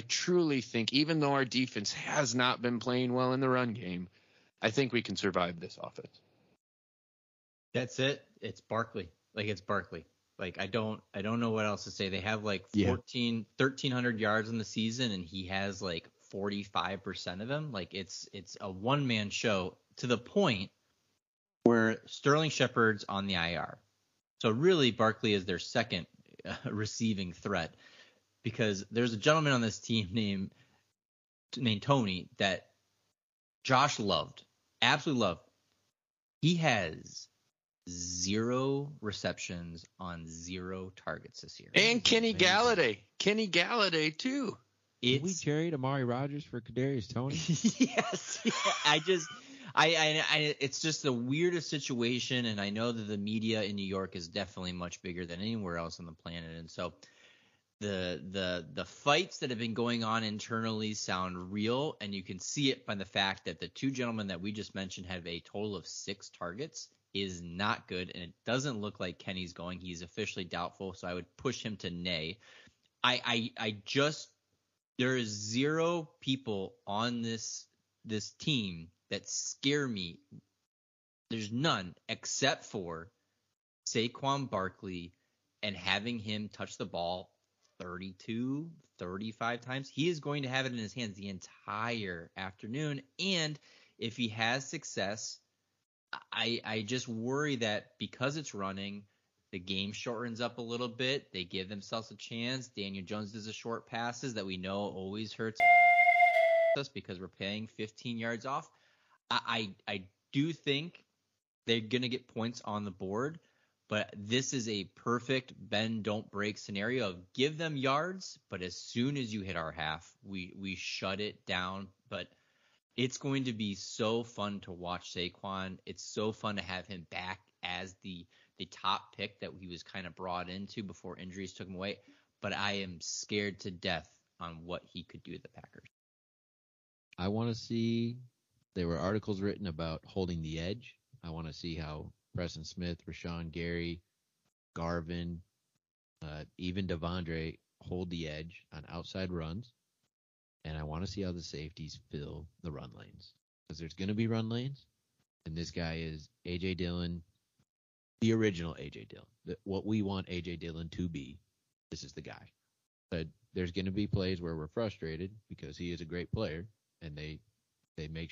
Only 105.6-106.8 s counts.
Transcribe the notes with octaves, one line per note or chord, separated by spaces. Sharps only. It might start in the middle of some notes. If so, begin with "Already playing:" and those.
Already playing: F5
E5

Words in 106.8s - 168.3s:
us because we're paying 15 yards off. I I, I do you think they're gonna get points on the board, But this is a perfect bend don't break scenario of give them yards, but as soon as you hit our half, we we shut it down. But it's going to be so fun to watch Saquon. It's so fun to have him back as the the top pick that he was kind of brought into before injuries took him away. But I am scared to death on what he could do with the Packers. I want to see. There were articles written about holding the edge. I want to see how Preston Smith, Rashan Gary, Garvin, uh, even De'Vondre hold the edge on outside runs. And I want to see how the safeties fill the run lanes because there's going to be run lanes. And this guy is AJ Dillon, the original AJ Dillon. What we want AJ Dillon to be. This is the guy. But there's going to be plays where we're frustrated because he is a great player and they they make